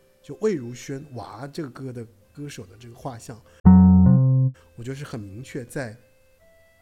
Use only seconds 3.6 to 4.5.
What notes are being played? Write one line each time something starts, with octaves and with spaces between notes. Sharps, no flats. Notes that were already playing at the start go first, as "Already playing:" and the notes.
F2 F#3
C3